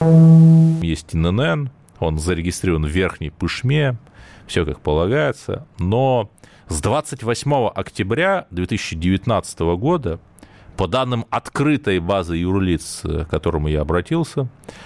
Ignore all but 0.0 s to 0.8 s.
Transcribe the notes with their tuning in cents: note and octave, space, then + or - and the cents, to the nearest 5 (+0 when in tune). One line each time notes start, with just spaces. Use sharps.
E3 -25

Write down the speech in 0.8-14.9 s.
есть ИНН, он зарегистрирован в Верхней Пышме, все как полагается. Но с 28 октября 2019 года, по данным открытой базы юрлиц, к которому я обратился,